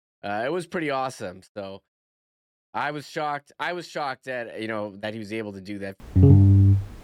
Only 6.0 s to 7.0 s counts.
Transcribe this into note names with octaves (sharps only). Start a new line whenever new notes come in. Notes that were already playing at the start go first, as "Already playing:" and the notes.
F#2
C#3
G2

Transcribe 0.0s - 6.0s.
Uh, it was pretty awesome. So I was shocked. I was shocked at you know that he was able to do that.